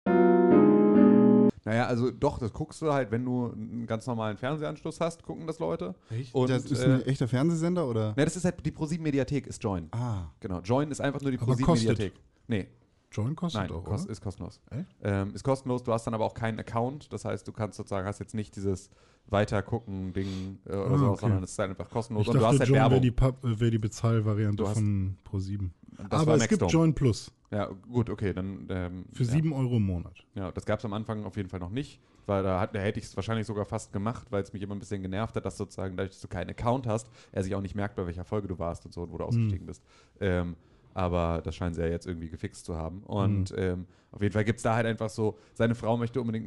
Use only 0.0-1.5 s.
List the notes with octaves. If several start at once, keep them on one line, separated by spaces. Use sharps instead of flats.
F#3 B3 F4
D3 G#3 D#4
B2 G#3 D4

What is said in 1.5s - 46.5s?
Naja, also doch, das guckst du halt, wenn du einen ganz normalen Fernsehanschluss hast, gucken das Leute. Und, das ist äh, ein echter Fernsehsender oder? Ne, das ist halt die ProSieben Mediathek ist Join. Ah. Genau, Join ist einfach nur die Aber ProSieben kostet? Mediathek. Nee, Join kostet nein, auch, kost, oder? ist kostenlos. Echt? Ähm, ist kostenlos, du hast dann aber auch keinen Account, das heißt, du kannst sozusagen, hast jetzt nicht dieses Weitergucken-Ding äh, oder Ah, so, okay. sondern es ist halt einfach kostenlos Ich und du hast dachte, halt Join wäre Werbung. die, Pub- äh, wär die Bezahlvariante von Pro7. Das Aber es gibt. Join Plus Ja, gut, okay, dann. Ähm, für ja. 7 Euro im Monat. Ja, das gab es am Anfang auf jeden Fall noch nicht, weil da, hat, da hätte ich es wahrscheinlich sogar fast gemacht, weil es mich immer ein bisschen genervt hat, dass sozusagen, dadurch, dass du keinen Account hast, er sich auch nicht merkt, bei welcher Folge du warst und so und wo du ausgestiegen bist. Ähm, aber das scheinen sie ja jetzt irgendwie gefixt zu haben. Und ähm, auf jeden Fall gibt es da halt einfach so, seine Frau möchte unbedingt